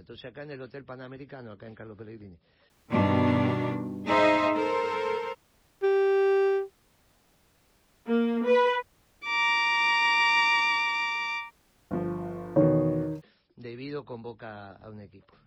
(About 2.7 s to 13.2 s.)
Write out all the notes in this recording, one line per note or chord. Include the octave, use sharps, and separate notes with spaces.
G2 B2 D#3 D4
D#4 G#4 C5 D#5 E5
A4 A#4 C5
G4
A#3
B4
A#5 D6
G1 F3
E2 B2 D#3 C#5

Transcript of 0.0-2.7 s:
Entonces acá en el Hotel Panamericano, acá en Carlos Pellegrini,